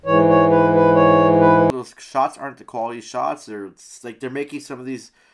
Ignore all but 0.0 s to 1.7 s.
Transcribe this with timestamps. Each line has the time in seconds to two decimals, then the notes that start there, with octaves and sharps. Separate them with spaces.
0.06 G#2 E3 C#5
0.30 C#5
0.50 B4
0.74 B4
0.96 C#5
1.40 B4